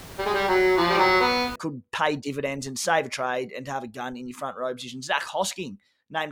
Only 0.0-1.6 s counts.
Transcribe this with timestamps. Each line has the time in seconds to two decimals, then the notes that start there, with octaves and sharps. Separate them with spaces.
0.18 G3
0.26 G#3
0.34 G3
0.48 F#3
0.77 F3
0.90 G3
0.99 F#3
1.20 B3